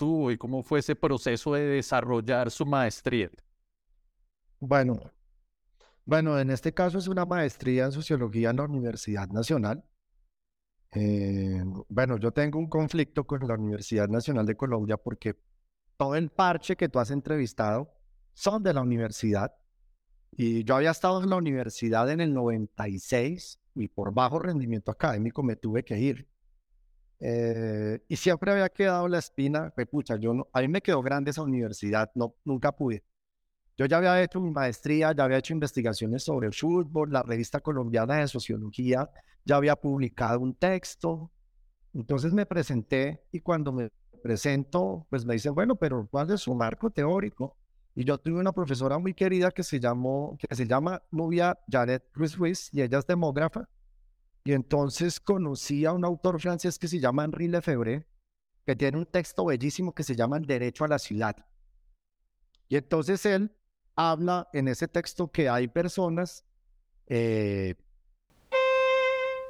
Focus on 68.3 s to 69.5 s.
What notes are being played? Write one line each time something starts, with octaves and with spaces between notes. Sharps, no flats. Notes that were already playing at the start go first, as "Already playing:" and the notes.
C5